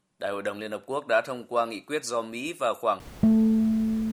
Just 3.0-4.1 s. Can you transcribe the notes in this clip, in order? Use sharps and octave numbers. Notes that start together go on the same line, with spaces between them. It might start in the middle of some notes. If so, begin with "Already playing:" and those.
A3